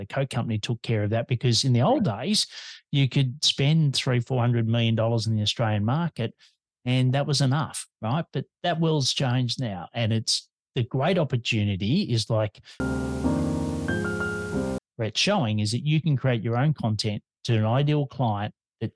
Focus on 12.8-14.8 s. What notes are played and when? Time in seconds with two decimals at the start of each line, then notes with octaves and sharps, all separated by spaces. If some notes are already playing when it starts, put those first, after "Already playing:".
Already playing: D2 C3 G3 F6
13.24 F2 D#3 A#3 D4
13.88 G#2 F3 G#3 G6
14.04 F6
14.20 F6
14.52 C2 C3 G3 C4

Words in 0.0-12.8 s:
The Coke company took care of that because in the old days, you could spend three, four hundred million dollars in the Australian market and that was enough, right? But that world's changed now. And it's the great opportunity is like